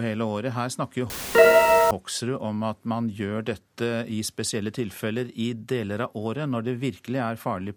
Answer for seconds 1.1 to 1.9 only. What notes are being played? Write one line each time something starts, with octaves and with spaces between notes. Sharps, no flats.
A#4 E5